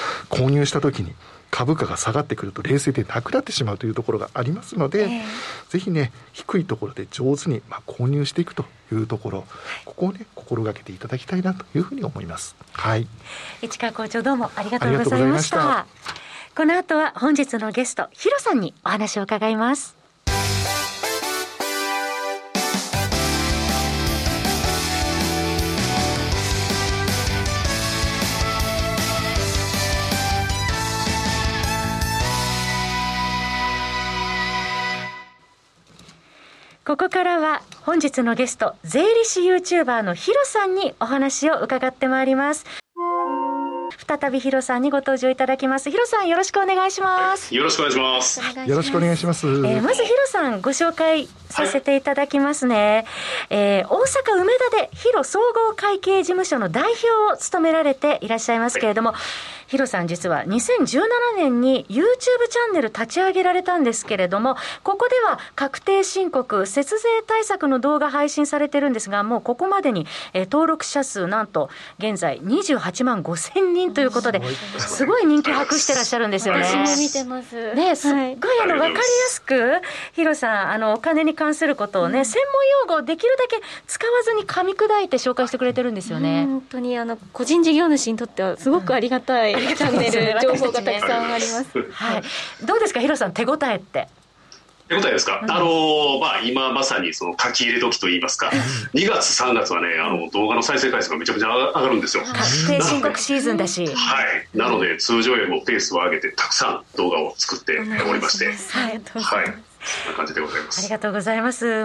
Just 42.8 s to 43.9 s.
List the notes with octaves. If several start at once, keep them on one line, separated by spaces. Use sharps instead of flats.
F4 C6
C5
G#5
C#4 A#5
C#4
F4
C5